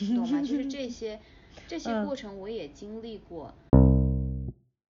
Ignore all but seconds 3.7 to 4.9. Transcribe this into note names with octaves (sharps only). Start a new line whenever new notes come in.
C2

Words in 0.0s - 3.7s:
懂吗？就是这些这些过程我也经历过。